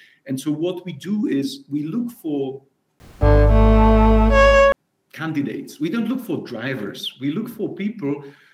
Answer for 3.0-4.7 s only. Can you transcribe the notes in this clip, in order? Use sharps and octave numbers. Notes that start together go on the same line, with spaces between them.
G#1 D3
A3
C#5